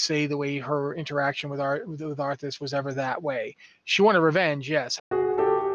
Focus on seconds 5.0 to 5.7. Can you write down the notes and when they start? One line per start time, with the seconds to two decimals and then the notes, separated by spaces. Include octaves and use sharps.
5.11 F#4 G#4
5.38 G4 A4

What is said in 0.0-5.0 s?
say the way her interaction with Ar- with, with Arthas was ever that way. She wanted revenge, yes,